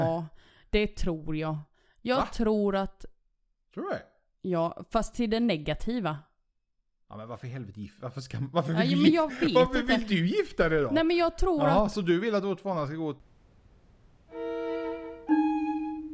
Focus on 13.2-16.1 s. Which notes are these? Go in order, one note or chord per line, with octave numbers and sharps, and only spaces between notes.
E4 A#4
D4 D#4 G#5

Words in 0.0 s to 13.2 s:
Ja, det tror jag. Jag Va? tror att, Tror du det? ja, fast till det negativa. Ja men varför i helvete gift? Varför ska Varför vill, ja, du, gif- varför vill du gifta dig då? Nej men jag tror Jaha, att, så du vill att vårt förhållande ska gå åt